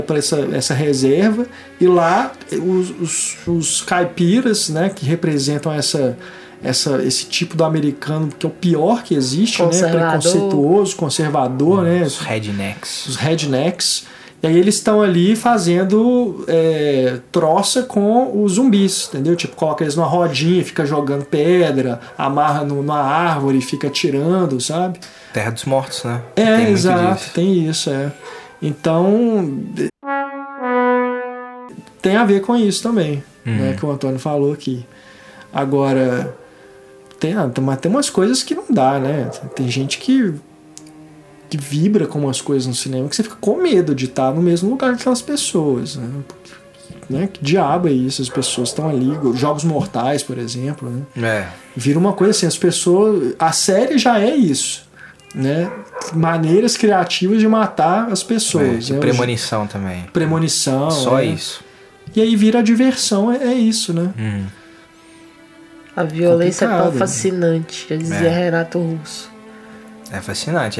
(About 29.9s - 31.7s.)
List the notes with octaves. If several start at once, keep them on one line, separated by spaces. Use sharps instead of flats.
C#4
B3